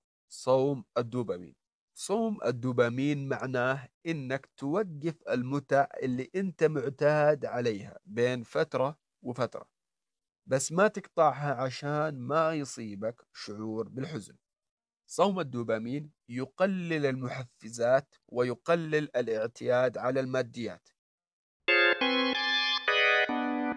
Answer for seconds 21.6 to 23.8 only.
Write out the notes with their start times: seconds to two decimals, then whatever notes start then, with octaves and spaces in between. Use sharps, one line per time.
21.68 F4 G#4 C5 C#5 A5
22.01 C4 B4 G#5 C6 C#6
22.35 G#5 C6 D6 A6
22.88 G#4 B4 D5 D#5 F#5
23.29 B3 D4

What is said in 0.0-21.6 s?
صوم الدوبامين. صوم الدوبامين معناه إنك توقف المتع اللي أنت معتاد عليها بين فترة وفترة. بس ما تقطعها عشان ما يصيبك شعور بالحزن. صوم الدوبامين يقلل المحفزات ويقلل الاعتياد على الماديات.